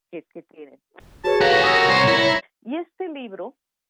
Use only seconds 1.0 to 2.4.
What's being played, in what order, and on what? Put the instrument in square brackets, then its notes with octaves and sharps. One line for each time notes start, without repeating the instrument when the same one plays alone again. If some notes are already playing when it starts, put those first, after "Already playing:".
[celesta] F#4 G#4 B4 [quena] C#5 [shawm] A5
[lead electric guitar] F#4 G4 [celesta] A4 F5 F#7 [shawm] A#5
[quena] C#5 [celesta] G#5 D#6 E6
[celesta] A#4
[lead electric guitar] C2 C5
[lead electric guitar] E4 [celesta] A#6